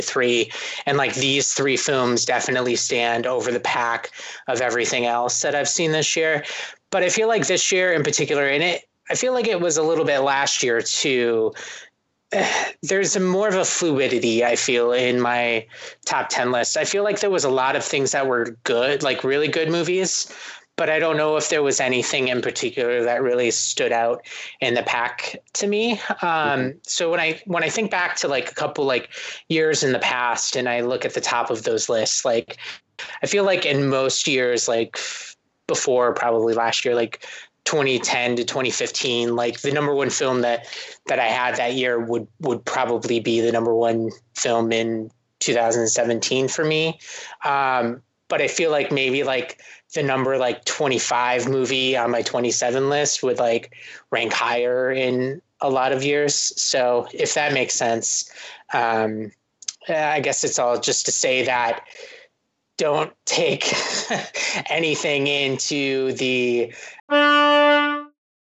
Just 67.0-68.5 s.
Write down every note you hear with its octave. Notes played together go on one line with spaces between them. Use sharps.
D4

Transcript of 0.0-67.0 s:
three and like these three films definitely stand over the pack of everything else that i've seen this year but i feel like this year in particular and it I feel like it was a little bit last year too. There's a more of a fluidity I feel in my top 10 list. I feel like there was a lot of things that were good, like really good movies, but I don't know if there was anything in particular that really stood out in the pack to me. Um, mm-hmm. So when I when I think back to like a couple like years in the past, and I look at the top of those lists, like I feel like in most years, like before probably last year, like 2010 to 2015 like the number one film that that i had that year would would probably be the number one film in 2017 for me um, but i feel like maybe like the number like 25 movie on my 27 list would like rank higher in a lot of years. So if that makes sense um, i guess it's all just to say that don't take anything into the